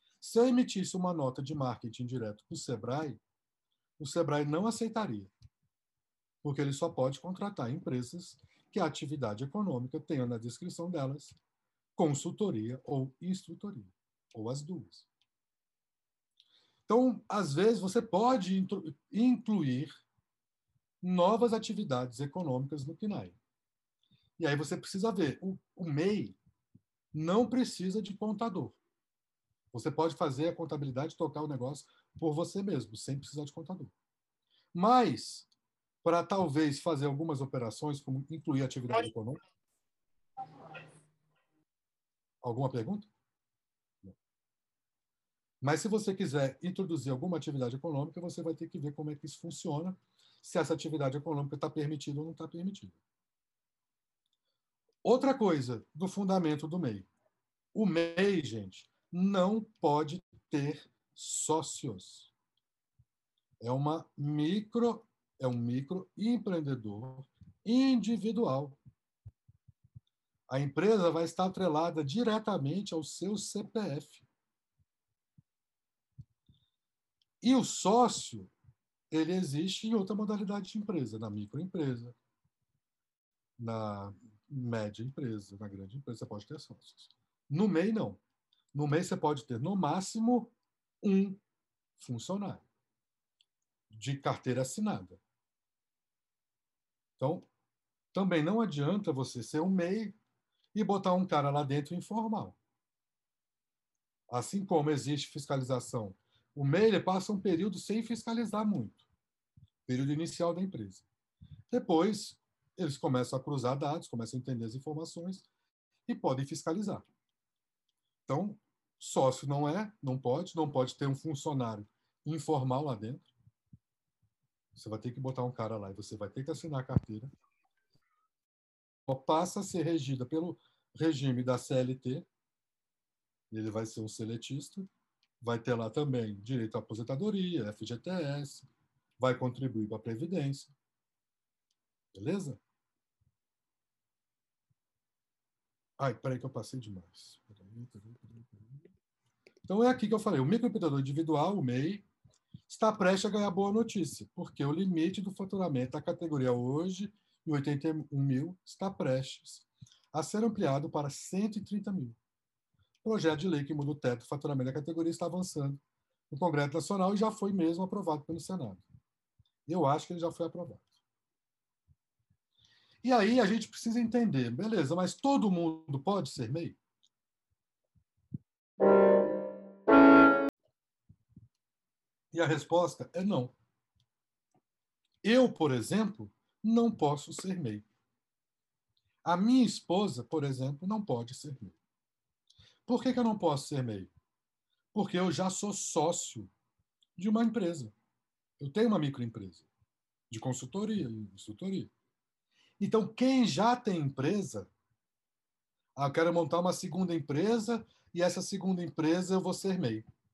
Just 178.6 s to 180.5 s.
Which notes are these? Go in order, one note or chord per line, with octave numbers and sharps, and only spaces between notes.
D2 C3 D#3 G3
E2 C#3 E3 A3 C#4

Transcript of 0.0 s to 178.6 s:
Se eu emitisse uma nota de marketing direto para o Sebrae, o Sebrae não aceitaria, porque ele só pode contratar empresas que a atividade econômica tenha na descrição delas consultoria ou instrutoria, ou as duas. Então, às vezes, você pode incluir novas atividades econômicas no PNAE. E aí você precisa ver, o, o MEI não precisa de contador. Você pode fazer a contabilidade, tocar o negócio por você mesmo, sem precisar de contador. Mas, para talvez fazer algumas operações, como incluir atividade econômica. Alguma pergunta? Mas se você quiser introduzir alguma atividade econômica, você vai ter que ver como é que isso funciona, se essa atividade econômica está permitida ou não está permitida. Outra coisa do fundamento do MEI. O MEI, gente, não pode ter sócios. É uma micro, é um microempreendedor individual. A empresa vai estar atrelada diretamente ao seu CPF. E o sócio, ele existe em outra modalidade de empresa, na microempresa, na média empresa, na grande empresa, você pode ter sócios. No MEI, não. No MEI, você pode ter, no máximo, um funcionário de carteira assinada. Então, também não adianta você ser um MEI e botar um cara lá dentro informal. Assim como existe fiscalização, o MEI passa um período sem fiscalizar muito, período inicial da empresa. Depois, eles começam a cruzar dados, começam a entender as informações e podem fiscalizar. Então, sócio não é, não pode, não pode ter um funcionário informal lá dentro. Você vai ter que botar um cara lá e você vai ter que assinar a carteira. Passa a ser regida pelo regime da CLT. Ele vai ser um seletista. Vai ter lá também direito à aposentadoria, FGTS, vai contribuir para a Previdência. Beleza? Ai, peraí que eu passei demais. Então é aqui que eu falei. O microempreendedor individual, o MEI, está prestes a ganhar boa notícia, porque o limite do faturamento da categoria hoje, em 81 mil, está prestes a ser ampliado para 130 mil. Projeto de lei que muda o teto do faturamento da categoria está avançando no Congresso Nacional e já foi mesmo aprovado pelo Senado. Eu acho que ele já foi aprovado. E aí a gente precisa entender, beleza, mas todo mundo pode ser MEI?